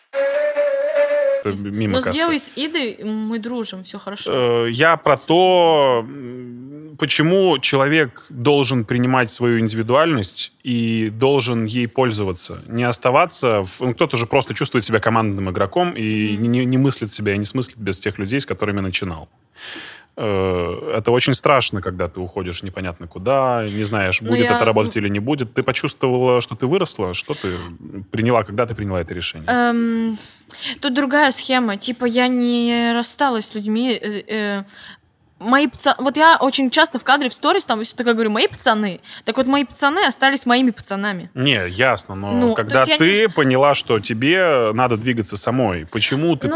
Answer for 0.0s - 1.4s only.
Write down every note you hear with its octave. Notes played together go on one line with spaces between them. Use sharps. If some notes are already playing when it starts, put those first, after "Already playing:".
C#5
D5
D5
C#5
D5
D#5
D5
D5
C#5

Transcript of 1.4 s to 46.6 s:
как-то мимо Ну, с кассы. Девой, с Идой мы дружим, все хорошо. Э, Я про то, м, почему человек должен принимать свою индивидуальность и должен ей пользоваться. Не оставаться... В... ну, кто-то же просто чувствует себя командным игроком и Мгм. не, не мыслит себя и не смыслит без тех людей, с которыми начинал. Э, Это очень страшно, когда ты уходишь непонятно куда, не знаешь, Ну, будет я- это работать или не будет. Ты почувствовала, что ты выросла? Что ты приняла, когда ты приняла это решение? Эм, тут другая схема. Типа, я не рассталась с людьми. э, э, Мои пацаны... Вот я очень часто в кадре, в сторис, там, если такая говорю, мои пацаны. Так вот, мои пацаны остались моими пацанами. Не, ясно, но Ну, когда ты поняла, что тебе надо двигаться самой, почему ты Ну,